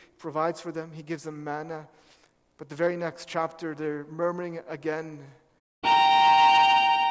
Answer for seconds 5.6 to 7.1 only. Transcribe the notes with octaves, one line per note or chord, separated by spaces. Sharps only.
G5 A#5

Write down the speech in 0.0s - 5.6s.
provides for them, He gives them manna. But the very next chapter, they're murmuring again